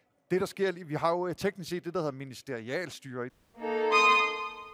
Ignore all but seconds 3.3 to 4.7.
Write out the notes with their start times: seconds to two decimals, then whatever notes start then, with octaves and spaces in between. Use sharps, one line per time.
3.58 A#3 D#4 A4
3.92 C6 D#6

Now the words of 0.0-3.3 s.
det, der sker, lige- vi har jo øh, teknisk set det, der hedder ministerialstyre i